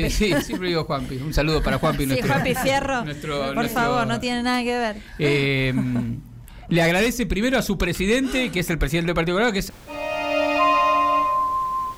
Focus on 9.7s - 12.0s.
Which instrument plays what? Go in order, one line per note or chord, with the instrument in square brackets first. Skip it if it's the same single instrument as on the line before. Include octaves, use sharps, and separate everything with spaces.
[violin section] D4 D#5 F5 [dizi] A#5
[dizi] C6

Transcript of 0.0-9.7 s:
este, sí, siempre digo Juanpi. Un saludo para Juanpi. Sí, nuestro- Juanpi Fierro. nuestro- Por nuestro- favor, no tiene nada que ver. eh, le agradece primero a su presidente, que es el presidente del Partido Colorado, que es